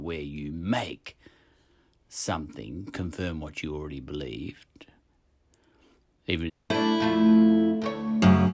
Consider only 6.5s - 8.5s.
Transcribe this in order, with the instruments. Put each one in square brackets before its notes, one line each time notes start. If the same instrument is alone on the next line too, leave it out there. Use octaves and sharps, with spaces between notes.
[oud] A3 D4 [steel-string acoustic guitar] E4
[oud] F2 A3 F4
D2 A3 C#5
[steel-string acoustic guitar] F#2 C#3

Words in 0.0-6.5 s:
where you make something confirm what you already believed, even